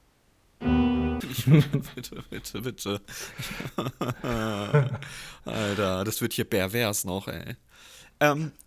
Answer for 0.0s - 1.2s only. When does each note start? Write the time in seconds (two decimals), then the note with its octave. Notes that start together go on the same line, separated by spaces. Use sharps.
0.62 D#2 B3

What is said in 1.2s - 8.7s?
bitte. Bitte, bitte, bitte. Alter, das wird hier pervers noch, ey. Ähm,